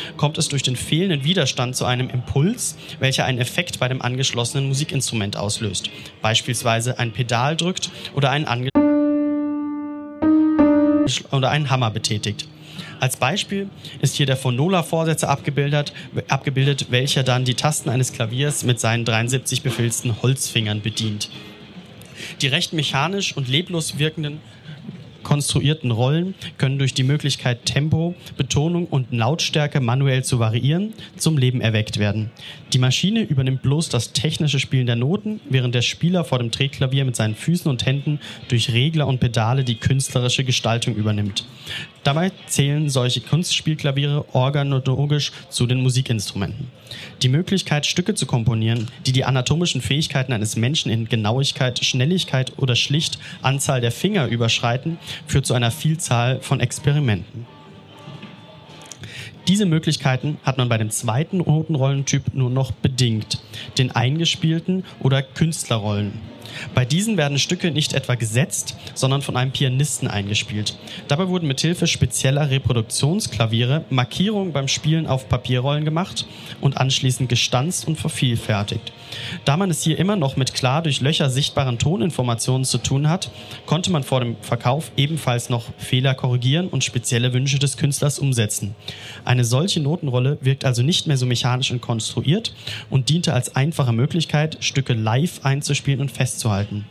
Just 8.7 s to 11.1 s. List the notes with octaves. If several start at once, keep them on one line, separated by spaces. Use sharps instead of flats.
D4
D#4
D4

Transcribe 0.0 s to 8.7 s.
kommt es durch den fehlenden Widerstand zu einem Impuls, welcher einen Effekt bei dem angeschlossenen Musikinstrument auslöst. Beispielsweise ein Pedal drückt oder einen,